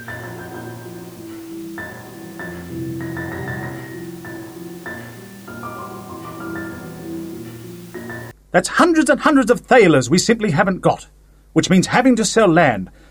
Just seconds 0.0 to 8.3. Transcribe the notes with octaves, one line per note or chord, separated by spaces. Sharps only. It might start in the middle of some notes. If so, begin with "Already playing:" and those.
Already playing: A#2 G6
A6
F3 A6
G6
A#2 G6
F3
A2
E3 G3
A2 A6
E3 G3
F2 A6
C3 E3 G3
F2 A#6
A6
C3 E3 G3 A#6
A6
A2 A#6
F3
A2 A6
F3
A#2 A6
G3
A#2 F6
D6
G3 C6
E2 C6
D6
E3 G3 F6
A6
E2
E3 G3
A#2
F3
A#2 A#6
A6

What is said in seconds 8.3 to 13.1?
That's hundreds and hundreds of thalers we simply haven't got, which means having to sell land.